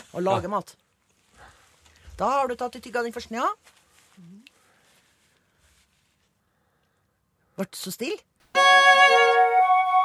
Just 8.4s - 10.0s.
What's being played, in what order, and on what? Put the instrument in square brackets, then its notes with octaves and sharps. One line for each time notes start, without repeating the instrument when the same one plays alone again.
[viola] C#5 [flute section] F#5
[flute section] F#5
A#4
F#5
C#6
F#5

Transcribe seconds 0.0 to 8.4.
og lager mat. Da har du tatt et tygg av den første, ja. Ble så stille.